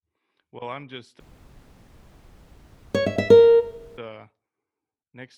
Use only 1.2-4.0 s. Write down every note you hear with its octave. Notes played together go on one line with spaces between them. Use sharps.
C#5
E5
E5
A#4